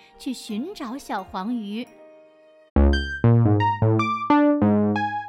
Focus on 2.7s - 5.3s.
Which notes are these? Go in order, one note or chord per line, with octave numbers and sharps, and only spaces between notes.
C#2
G6
A#2
G#2
A#5
A2
D6
D4
G#2
G#5